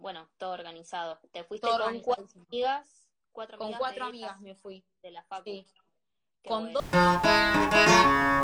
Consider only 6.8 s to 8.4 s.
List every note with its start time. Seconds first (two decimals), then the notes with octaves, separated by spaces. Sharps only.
6.93 F3
7.23 G#3 E4
7.54 G2
7.71 G#3 E4
7.86 F#3 A3 F4
8.04 C#3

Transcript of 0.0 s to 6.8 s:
Bueno, todo organizado. ¿Te fuiste Todo con cuatro amigas? Cuatro Con amigas cuatro amigas me fui. de la facu. Sí. Qué Con bueno.